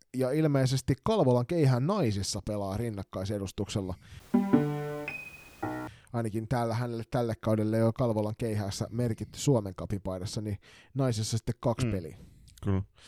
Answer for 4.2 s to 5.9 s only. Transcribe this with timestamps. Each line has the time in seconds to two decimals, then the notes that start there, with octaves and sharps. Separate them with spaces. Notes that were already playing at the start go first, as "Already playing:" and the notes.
4.34 G3
4.53 D3
5.08 D#7
5.63 B1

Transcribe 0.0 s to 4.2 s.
ja ilmeisesti Kalvolan keihään naisissa pelaa rinnakkaisedustuksella,